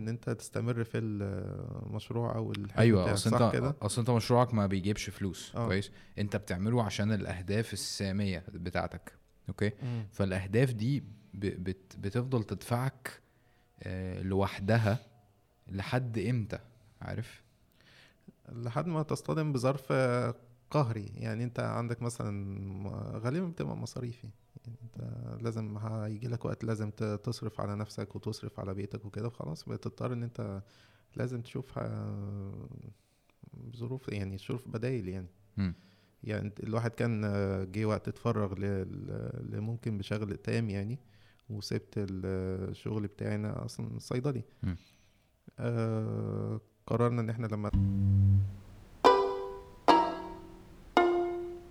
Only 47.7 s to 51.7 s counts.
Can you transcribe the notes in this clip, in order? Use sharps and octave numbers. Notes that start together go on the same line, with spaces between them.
G2
G4 B4
F#3 E4 A#5
F4